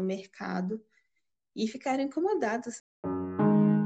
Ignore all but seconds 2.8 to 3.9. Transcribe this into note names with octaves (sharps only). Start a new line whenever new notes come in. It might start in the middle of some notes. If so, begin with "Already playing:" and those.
F#2
D#3 G#3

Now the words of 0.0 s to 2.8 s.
mercado e ficaram incomodadas,